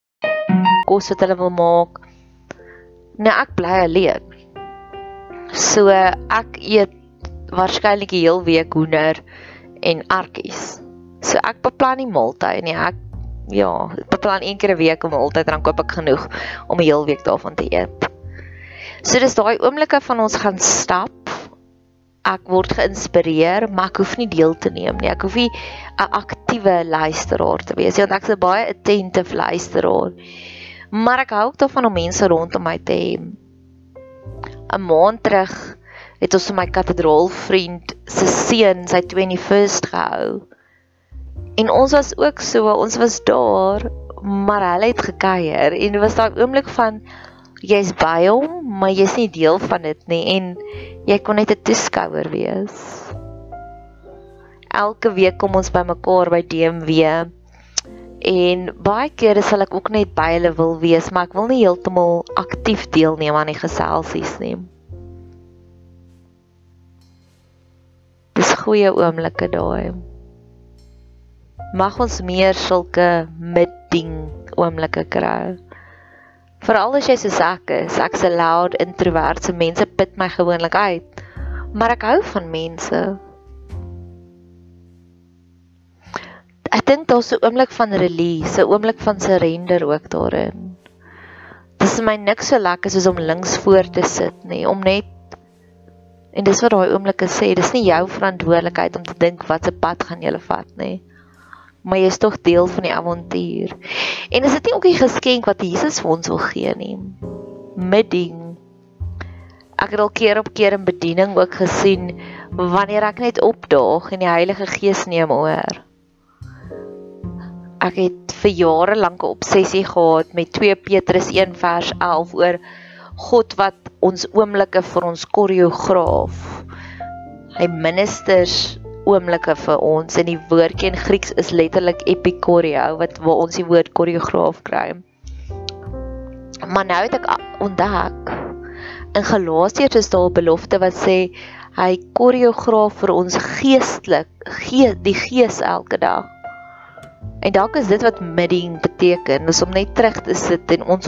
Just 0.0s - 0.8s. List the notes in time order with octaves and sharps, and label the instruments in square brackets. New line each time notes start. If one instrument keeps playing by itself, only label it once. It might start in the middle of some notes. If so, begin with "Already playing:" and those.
[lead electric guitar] D#5
F#3
A#5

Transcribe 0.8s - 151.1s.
kos wat hulle wil maak. Nou ek bly alleen. So ek eet waarskynlik die heel week hoender en ertjies. So ek beplan nie maaltye nie. Ek ja, beplan een keer 'n week om altyd dan koop ek genoeg om 'n heel week daarvan te eet. So dis daai oomblikke van ons gaan stap. Ek word geïnspireer, maar ek hoef nie deel te neem nie. Ek hoef nie 'n aktiewe luisteraar te wees nie, want ek is 'n baie attentive luisteraar. Maar ek hou ook daarvan om mense rondom my te hê. 'n Maand terug het ons vir my kathedraalvriend se seun sy 21st gehou. En ons was ook so, ons was daar, maar hulle het gekuier en dit was daai oomblik van jy's by hom, maar jy's nie deel van dit nie en jy kon net 'n toeskouer wees. Elke week kom ons bymekaar by DMW en baie kere sal ek ook net by hulle wil wees, maar ek wil nie heeltemal aktief deelneem aan die geselsies nie. Dis goeie oomblikke daai mag ons meer sulke midding oomblikke kry. Veral as jy so sak is, ek's 'n loud introvert, se mense put my gewoonlik uit. Maar ek hou van mense. Ek dink daar's 'n oomblik van release, 'n oomblik van surrender ook daarin. Dis my niks so lekker soos om links voor te sit nie, om net En dis wat daai oomblikke sê, dis nie jou verantwoordelikheid om te dink wat se pad gaan jy vat nie maar jy is tog deel van die avontuur. En is dit nie ook 'n geskenk wat Jesus vir ons wil gee nie? Midding. Ek het al keer op keer in bediening ook gesien wanneer ek net opdaag en die Heilige Gees neem oor. Ek het vir jare lank 'n obsessie gehad met 2 Petrus 1 vers 11 oor God wat ons oomblikke vir ons koreograaf. Hy ministers oomblikke vir ons en die woordjie in Grieks is letterlik epikorio wat waar ons die woord koreograaf kry. Maar nou het ek ontdek in Galasiërs is daar 'n belofte wat sê hy koreograaf vir ons geestelik, gee die gees elke dag. En dalk is dit wat midding beteken, is om net terug te sit en ons